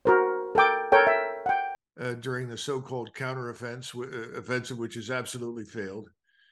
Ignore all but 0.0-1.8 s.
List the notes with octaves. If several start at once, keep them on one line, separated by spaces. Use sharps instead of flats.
F#4 A#4 C5
A4 A#4 G5 D6
A4 A#4 C#5 G5
E5
F#5 G5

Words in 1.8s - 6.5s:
uh, during the so-called counteroffensive, uh, offensive, which has absolutely failed.